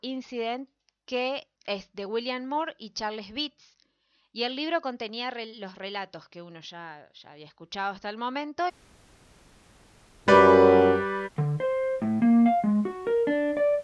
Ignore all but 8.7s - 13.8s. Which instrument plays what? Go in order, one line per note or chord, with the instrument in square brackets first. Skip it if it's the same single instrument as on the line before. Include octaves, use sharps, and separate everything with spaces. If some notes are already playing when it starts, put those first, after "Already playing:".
[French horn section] F#2 [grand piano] G3 B4 D5
[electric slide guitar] D3
C5
A2
A#3
F5
G#3
F#4
A#4
D4
D5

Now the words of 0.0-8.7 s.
Incident, que es de William Moore y Charles Beats. Y el libro contenía los relatos que uno ya, ya había escuchado hasta el momento